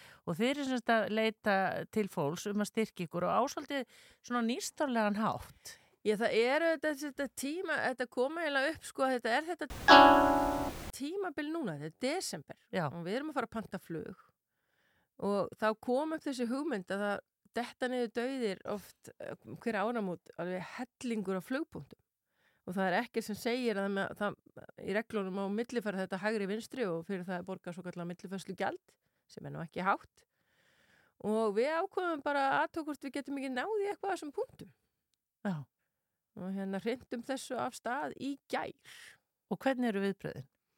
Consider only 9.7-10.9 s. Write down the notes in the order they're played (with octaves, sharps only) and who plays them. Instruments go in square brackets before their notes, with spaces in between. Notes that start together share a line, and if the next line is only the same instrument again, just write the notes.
[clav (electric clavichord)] C#4 D4 E4 F#4 G#5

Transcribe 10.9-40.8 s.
tímabil núna, þetta er desember. Já. og við erum að fara að panta flug. Og þá kom upp þessi hugmynd að það detta niður dauðir oft eh, hver áramót alveg hellingur á flugpunktum. Og það er ekki sem segir að það, með, það í reglunum á millifæra þetta hægri vinstri og fyrir það borgað svo kallar millifærslu gjald sem er nú ekki hátt. Og við ákveðum bara aðtókvort við getum ekki náði eitthvað að þessum punktum. Já. Og hérna hrindum þessu af stað í gær. Og hvernig eru viðbröðin?